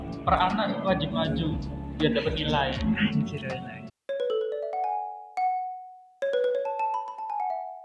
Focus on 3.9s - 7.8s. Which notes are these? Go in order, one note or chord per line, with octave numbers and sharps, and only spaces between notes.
C#5
B4
A4
B4
D5
E5
F#5
G#5
F#5
C#5
B4
B4
C#5
A5
A5
B5
B5
A5
G#5
F#5
E5